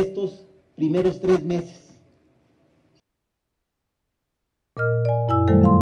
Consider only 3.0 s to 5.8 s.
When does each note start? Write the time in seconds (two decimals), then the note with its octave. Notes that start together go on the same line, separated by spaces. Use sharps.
4.77 A#2 A#4 D#5 F6
5.05 D5 G#5
5.28 F#2 E4 G#5 E6
5.48 D#3 F#3 G3 A3 A4 C5
5.62 F2 F5 C6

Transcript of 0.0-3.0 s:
estos primeros tres meses.